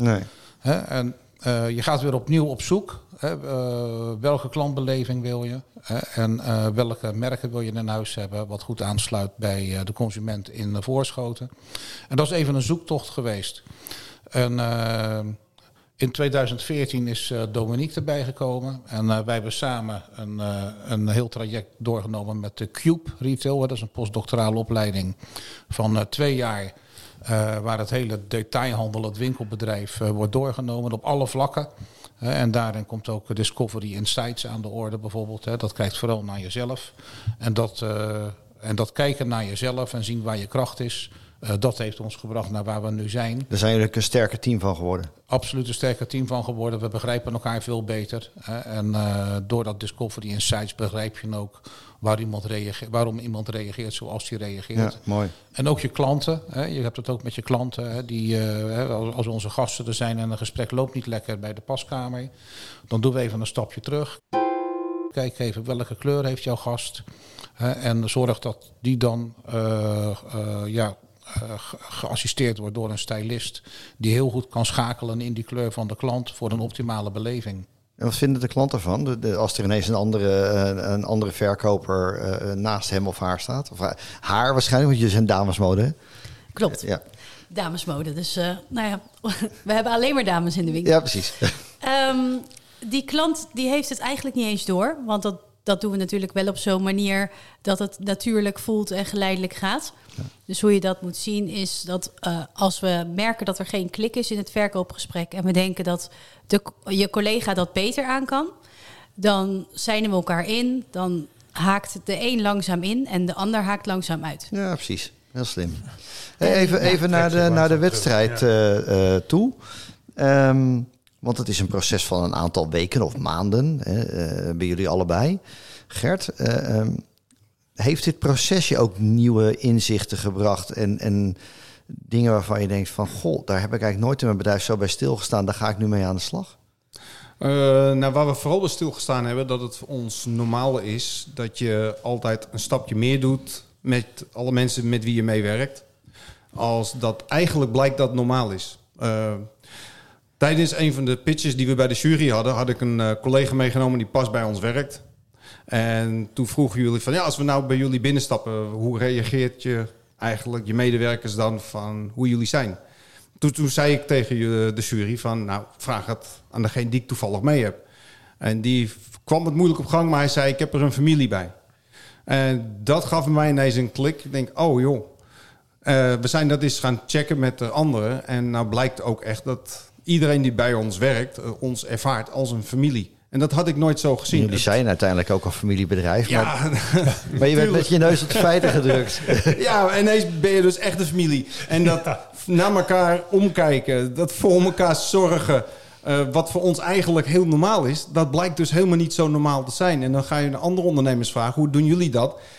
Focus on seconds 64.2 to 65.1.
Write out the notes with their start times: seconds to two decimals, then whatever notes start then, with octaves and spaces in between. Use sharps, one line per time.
64.33 E4 F4 G#4 B4 C5 G5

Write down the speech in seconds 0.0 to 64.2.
Nee. Hè? En uh, je gaat weer opnieuw op zoek. Hè? Uh, welke klantbeleving wil je? Hè? En welke merken wil je in huis hebben? Wat goed aansluit bij de consument in de voorschoten. En dat is even een zoektocht geweest. En in 2014 is uh, Dominique erbij gekomen. En uh, wij hebben samen een, uh, een heel traject doorgenomen met de Cube Retail. Dat is een postdoctorale opleiding van twee jaar. waar het hele detailhandel, het winkelbedrijf, wordt doorgenomen op alle vlakken. en daarin komt ook Discovery Insights aan de orde bijvoorbeeld. dat kijkt vooral naar jezelf. En dat, en dat kijken naar jezelf en zien waar je kracht is Uh, dat heeft ons gebracht naar waar we nu zijn. Daar zijn jullie een sterker team van geworden. Absoluut een sterker team van geworden. We begrijpen elkaar veel beter. en uh, door dat Discovery Insights begrijp je ook waar iemand reageert, waarom iemand reageert zoals hij reageert. Ja, mooi. En ook je klanten. Hè, je hebt het ook met je klanten. Hè, die, uh, als onze gasten er zijn en een gesprek loopt niet lekker bij de paskamer. Dan doen we even een stapje terug.